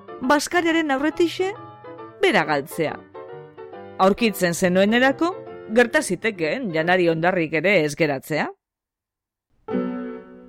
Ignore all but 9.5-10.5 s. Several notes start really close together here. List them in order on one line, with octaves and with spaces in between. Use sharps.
A4 B3 F#3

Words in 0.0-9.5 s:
baskariaren aurretixe bera galtzea. Aurkitzen zenuen erako, gertazitekeen janari ondarrik ere ez geratzea.